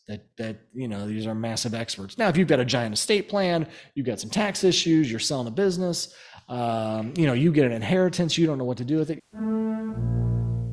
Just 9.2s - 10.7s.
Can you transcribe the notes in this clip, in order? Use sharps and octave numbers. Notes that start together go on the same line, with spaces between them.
A3
A#1